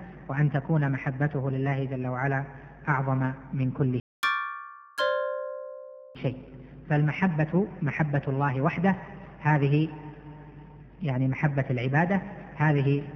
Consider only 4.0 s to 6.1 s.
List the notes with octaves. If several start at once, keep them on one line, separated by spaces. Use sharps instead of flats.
C#6 D6 F6 G6 A6 D7
C5 D5 C6 F6 G#6